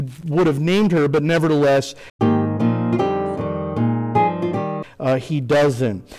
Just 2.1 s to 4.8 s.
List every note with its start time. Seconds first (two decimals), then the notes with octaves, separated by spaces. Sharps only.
2.21 G#2 D#3 A#3 D#4 G4
2.60 A#2 F3 A#3 D#4
2.93 F4
2.98 F2 D3 G3 C4 D#4 G4
3.37 F2 D#3 G3
3.76 A#2 G#3 D#4
4.15 G2 F3 C4 D#4 G#4
4.42 F4
4.53 D#3 G3 G4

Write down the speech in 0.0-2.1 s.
would have named her, but nevertheless,